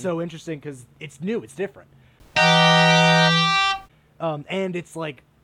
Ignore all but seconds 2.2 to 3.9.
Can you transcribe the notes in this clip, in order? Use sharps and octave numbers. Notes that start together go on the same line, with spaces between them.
E3 G4 D#5 F#5 A#5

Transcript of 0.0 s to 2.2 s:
so interesting because it's new, it's different,